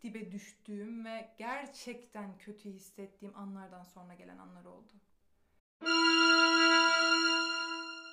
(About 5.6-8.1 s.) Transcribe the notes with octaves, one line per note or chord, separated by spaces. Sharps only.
E4 F6